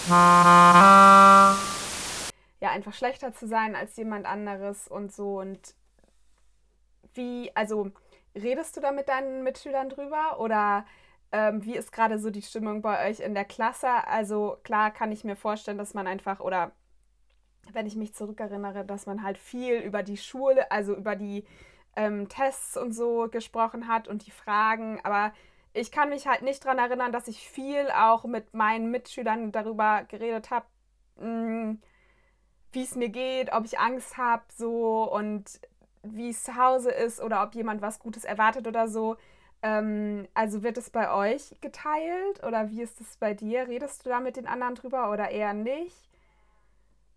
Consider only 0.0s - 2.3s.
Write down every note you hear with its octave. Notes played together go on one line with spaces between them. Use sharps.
F3
F3
F3
G3